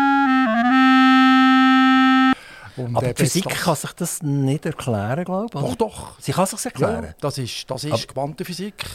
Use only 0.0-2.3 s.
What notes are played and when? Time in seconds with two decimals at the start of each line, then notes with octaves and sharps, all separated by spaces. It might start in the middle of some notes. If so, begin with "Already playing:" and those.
Already playing: C#4
0.26 C4
0.46 A3
0.55 A#3
0.63 B3
0.70 C4